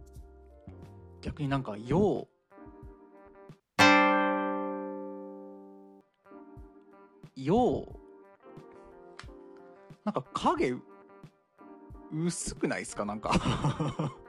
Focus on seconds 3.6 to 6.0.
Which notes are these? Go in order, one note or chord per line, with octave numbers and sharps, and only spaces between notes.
G3 D4 C5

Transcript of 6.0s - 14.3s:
陽なんか影薄くないですか？なんか。